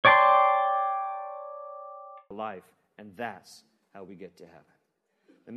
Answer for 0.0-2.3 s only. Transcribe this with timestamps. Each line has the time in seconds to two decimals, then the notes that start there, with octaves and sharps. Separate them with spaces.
0.05 C#5 D5 G5 A5 C6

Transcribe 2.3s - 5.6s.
life, and that's how we get to heaven. And